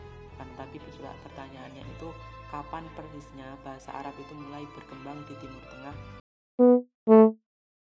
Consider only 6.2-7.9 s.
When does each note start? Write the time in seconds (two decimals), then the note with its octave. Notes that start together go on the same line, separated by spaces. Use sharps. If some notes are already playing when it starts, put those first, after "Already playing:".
6.59 B3
7.09 A3